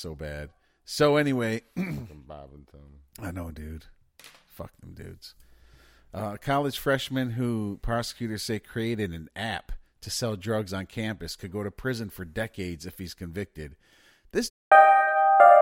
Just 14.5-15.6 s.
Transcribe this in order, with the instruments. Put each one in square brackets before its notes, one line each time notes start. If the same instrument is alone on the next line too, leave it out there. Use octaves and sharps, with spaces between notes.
[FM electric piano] D#5 G5
D5 F5